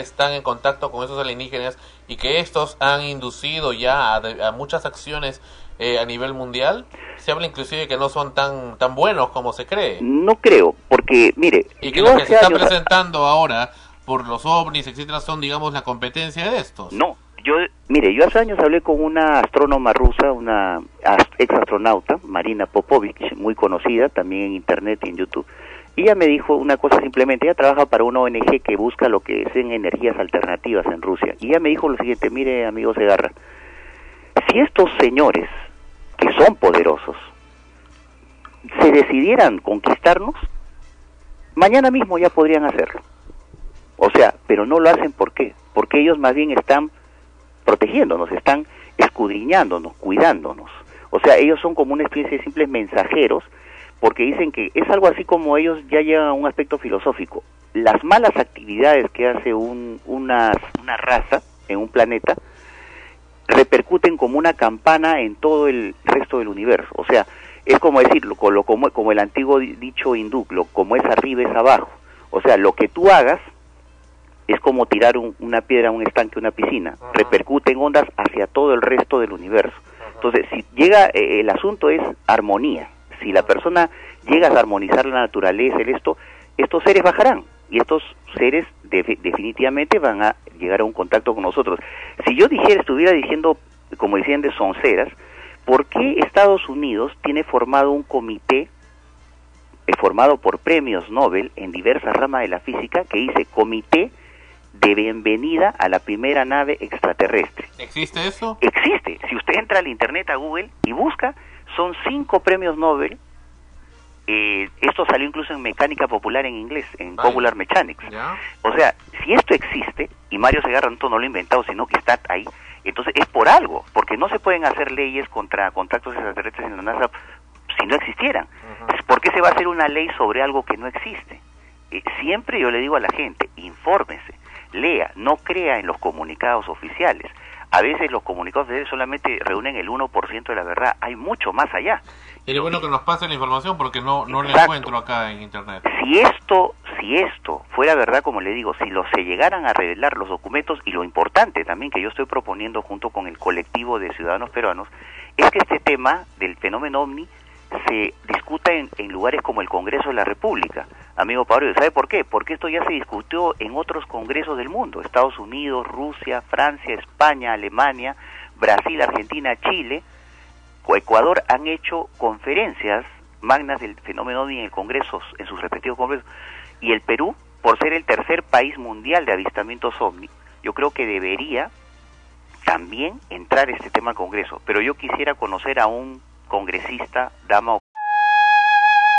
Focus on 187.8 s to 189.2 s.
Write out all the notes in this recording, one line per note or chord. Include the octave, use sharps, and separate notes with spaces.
G#5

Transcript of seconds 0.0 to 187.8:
están en contacto con esos alienígenas y que estos han inducido ya a, a muchas acciones eh, a nivel mundial? Se habla inclusive que no son tan tan buenos como se cree. No creo, porque mire, Y que lo que hace se está presentando ahora por los ovnis, etcétera, son, digamos, la competencia de estos. No, yo, mire, yo hace años hablé con una astrónoma rusa, una ex astronauta, Marina Popovich, muy conocida también en internet y en YouTube. Y ella me dijo una cosa simplemente, ella trabaja para una ONG que busca lo que es en energías alternativas en Rusia. Y ella me dijo lo siguiente, mire, amigo Segarra, si estos señores, que son poderosos, se decidieran conquistarnos, mañana mismo ya podrían hacerlo. O sea, pero no lo hacen ¿por qué? Porque ellos más bien están protegiéndonos, están escudriñándonos, cuidándonos. O sea, ellos son como una especie de simples mensajeros, porque dicen que es algo así como ellos ya llegan a un aspecto filosófico. Las malas actividades que hace un, una, una raza en un planeta repercuten como una campana en todo el resto del universo. O sea, es como decirlo, como, como, como el antiguo di- dicho hindú, lo, como es arriba es abajo. O sea, lo que tú hagas es como tirar un- una piedra a un estanque, una piscina, repercute en ondas hacia todo el resto del universo. Entonces, si llega, eh, el asunto es armonía. Si la persona llega a armonizar la naturaleza, el esto, estos seres bajarán y estos seres defi- definitivamente van a llegar a un contacto con nosotros. Si yo dijera, estuviera diciendo, como decían de sonceras, ¿por qué Estados Unidos tiene formado un comité eh, formado por premios Nobel en diversas ramas de la física que dice Comité de Bienvenida a la Primera Nave Extraterrestre? ¿Existe eso? Existe. Si usted entra al Internet, a Google y busca, son cinco premios Nobel. Eh, esto salió incluso en mecánica popular en inglés, en Popular Mechanics. O sea, si esto existe, y Mario Segarra no lo ha inventado, sino que está ahí, entonces es por algo, porque no se pueden hacer leyes contra contactos extraterrestres en la NASA si no existieran. Entonces, ¿Por qué se va a hacer una ley sobre algo que no existe? Eh, siempre yo le digo a la gente, infórmese, lea, no crea en los comunicados oficiales. A veces los comunicados oficiales solamente reúnen el 1% de la verdad, hay mucho más allá. Sería bueno que nos pasen la información porque no, no la encuentro acá en internet. Si esto, si esto fuera verdad, como le digo, si lo, se llegaran a revelar los documentos y lo importante también que yo estoy proponiendo junto con el colectivo de ciudadanos peruanos, es que este tema del fenómeno ovni se discuta en, en lugares como el Congreso de la República. Amigo Pablo, ¿sabe por qué? Porque esto ya se discutió en otros congresos del mundo, Estados Unidos, Rusia, Francia, España, Alemania, Brasil, Argentina, Chile, Ecuador han hecho conferencias magnas del fenómeno OVNI en el Congreso, en sus respectivos congresos, y el Perú, por ser el tercer país mundial de avistamientos OVNI, yo creo que debería también entrar este tema al Congreso, pero yo quisiera conocer a un congresista, dama o